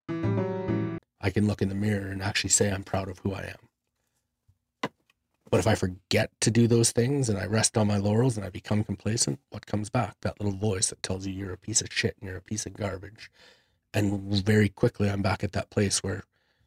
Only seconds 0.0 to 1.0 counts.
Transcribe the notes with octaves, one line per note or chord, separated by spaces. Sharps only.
E3
A2 F3 G3 G#3 C#4
F#3
A2 E3 F3 G#3 C#4